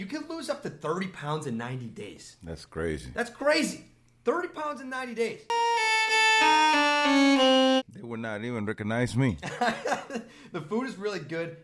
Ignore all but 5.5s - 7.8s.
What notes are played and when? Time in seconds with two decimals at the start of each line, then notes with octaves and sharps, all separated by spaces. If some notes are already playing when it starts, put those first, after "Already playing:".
Already playing: A#4
5.77 A4
6.09 A4
6.41 D#4
6.73 D4
7.04 C#4
7.37 C4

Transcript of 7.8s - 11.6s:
They would not even recognize me. the food is really good.